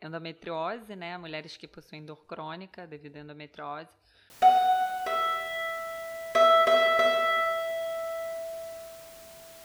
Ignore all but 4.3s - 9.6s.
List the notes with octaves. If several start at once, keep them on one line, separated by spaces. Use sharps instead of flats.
F#5
E5
E5
E5
E5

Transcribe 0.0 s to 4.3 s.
endometriose, né? Mulheres que possuem dor crônica devido à endometriose.